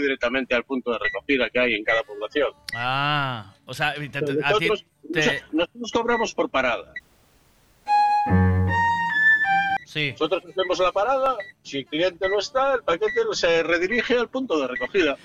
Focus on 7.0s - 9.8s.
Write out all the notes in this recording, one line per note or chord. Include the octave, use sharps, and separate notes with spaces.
G#5
F#2
A#5
A6
G5